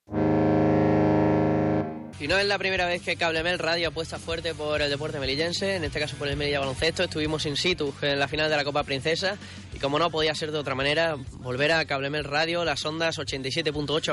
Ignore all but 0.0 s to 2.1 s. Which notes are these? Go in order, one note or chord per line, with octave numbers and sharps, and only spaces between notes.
D#2 G#2